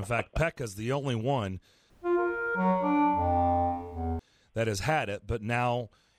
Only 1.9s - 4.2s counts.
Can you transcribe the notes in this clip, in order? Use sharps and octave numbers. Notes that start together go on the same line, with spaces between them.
F4
A#4
F#3
D4
F2
E2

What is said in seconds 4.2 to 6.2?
that has had it, but now